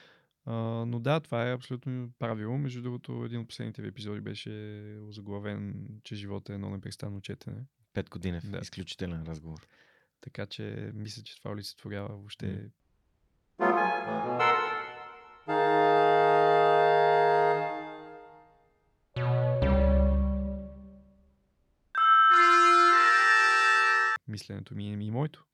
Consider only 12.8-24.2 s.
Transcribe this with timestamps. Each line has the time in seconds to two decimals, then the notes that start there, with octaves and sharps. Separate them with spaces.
13.60 F#3 G3 A3 B3 F4
13.77 G#5
14.06 A2 E3
14.23 B2
14.39 A4 A#4 F#5 C6 E6
15.48 D#3 D#4 G#4 F5 A5
19.16 B2 C#5
19.62 C#2 G3
21.95 E6 G6
22.31 F4
22.92 G4 A#4 A5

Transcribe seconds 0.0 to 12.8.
А, но да, това е абсолютно правило. Между другото, един от последните ви епизоди беше озаглавен, че живота е едно непрестанно четене. Пет години. Да. Изключителен разговор. Така че мисля, че това олицетворява въобще М.